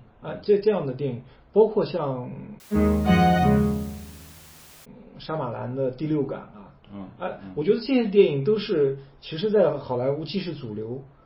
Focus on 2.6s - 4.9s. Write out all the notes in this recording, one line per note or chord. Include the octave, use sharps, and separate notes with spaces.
D#2 D#3 G#3
F#2 F3 G#3 D#5 F#5
D#2 C#3 G#3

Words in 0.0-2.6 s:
啊这这样的电影，包括像